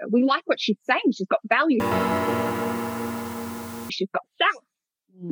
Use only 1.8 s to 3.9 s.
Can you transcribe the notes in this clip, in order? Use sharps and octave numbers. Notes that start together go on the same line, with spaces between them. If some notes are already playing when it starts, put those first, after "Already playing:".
Already playing: G2 A#2
F#2
G2
A#2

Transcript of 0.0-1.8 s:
We like what she's saying. She's got value.